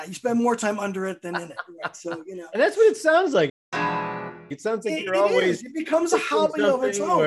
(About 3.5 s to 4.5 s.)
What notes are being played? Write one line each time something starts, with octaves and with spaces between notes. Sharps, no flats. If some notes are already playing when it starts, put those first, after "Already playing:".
E2 B2 E3 F3 G#3 D4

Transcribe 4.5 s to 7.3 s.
It sounds like it, you're it always. Is. It becomes a hobby of its own.